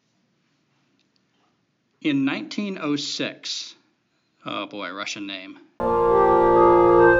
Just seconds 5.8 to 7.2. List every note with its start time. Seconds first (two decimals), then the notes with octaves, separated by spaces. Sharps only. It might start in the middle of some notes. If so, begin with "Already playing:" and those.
Already playing: A#2 F3 A#3 F4
6.10 G4
6.54 G#4
6.98 C5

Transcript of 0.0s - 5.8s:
In 1906, oh boy, Russian name,